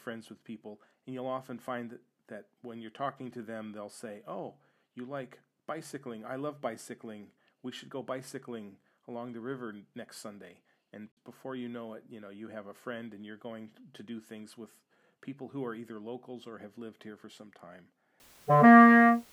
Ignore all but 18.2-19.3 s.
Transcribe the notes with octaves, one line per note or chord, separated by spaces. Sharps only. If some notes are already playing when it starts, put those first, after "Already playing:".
D3
A#3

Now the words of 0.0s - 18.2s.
friends with people. And you'll often find that, that when you're talking to them, they'll say, "Oh, you like bicycling? I love bicycling. We should go bicycling." along the river next Sunday. And before you know it, you know, you have a friend and you're going to do things with people who are either locals or have lived here for some time.